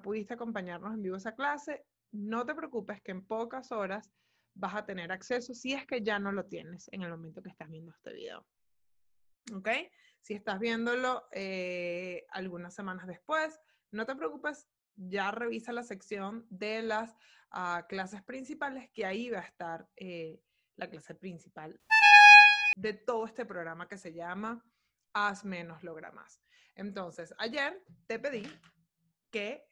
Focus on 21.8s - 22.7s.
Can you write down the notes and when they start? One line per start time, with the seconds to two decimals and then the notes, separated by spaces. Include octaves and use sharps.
21.91 A5
22.01 G#5
22.12 G#5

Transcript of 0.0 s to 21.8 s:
pudiste acompañarnos en vivo esa clase, no te preocupes que en pocas horas vas a tener acceso si es que ya no lo tienes en el momento que estás viendo este video. ¿Ok? Si estás viéndolo eh, algunas semanas después, no te preocupes, ya revisa la sección de las ah, clases principales, que ahí va a estar eh, la clase principal